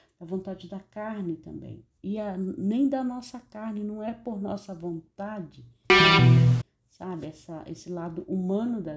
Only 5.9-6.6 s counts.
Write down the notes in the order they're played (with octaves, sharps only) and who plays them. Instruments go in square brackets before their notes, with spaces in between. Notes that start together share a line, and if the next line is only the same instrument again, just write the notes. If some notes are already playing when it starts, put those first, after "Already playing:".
Already playing: [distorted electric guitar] G3 [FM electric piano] F#4
[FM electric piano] E3
B2
B2